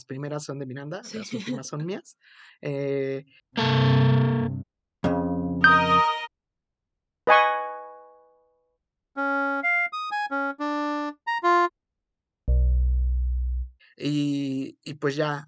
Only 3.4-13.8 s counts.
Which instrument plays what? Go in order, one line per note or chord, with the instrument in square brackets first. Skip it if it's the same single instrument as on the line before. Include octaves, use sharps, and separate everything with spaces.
[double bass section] G2 C3 [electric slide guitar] A#3 A4
[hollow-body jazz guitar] F2 C#3
[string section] A#4 D#5 [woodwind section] D#6 [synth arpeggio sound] G6
[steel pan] B4 D#5 G#5 C#6
[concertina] C#4
F5
D#6
G#5
C#4
D4
A#5
F4
[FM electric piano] B1